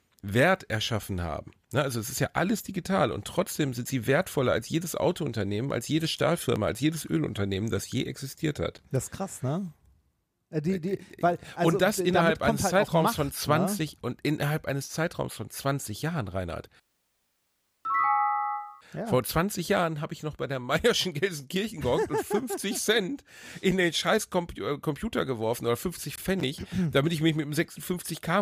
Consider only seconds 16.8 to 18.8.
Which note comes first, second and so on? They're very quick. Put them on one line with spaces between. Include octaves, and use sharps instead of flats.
E6 C#6 B6 D#6 G#5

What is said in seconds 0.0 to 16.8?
Wert erschaffen haben. Ne, also es ist ja alles digital und trotzdem sind sie wertvoller als jedes Autounternehmen, als jede Stahlfirma, als jedes Ölunternehmen, das je existiert hat. Das ist krass, ne? Äh, Die, die, weil, also, und das innerhalb eines halt Zeitraums Macht, von ne? 20 und innerhalb eines Zeitraums von 20 Jahren, Reinhard.